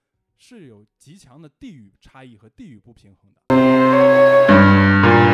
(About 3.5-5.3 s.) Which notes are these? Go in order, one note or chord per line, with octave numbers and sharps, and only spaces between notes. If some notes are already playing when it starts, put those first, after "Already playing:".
Already playing: C3 C5
C#5
G2
A#2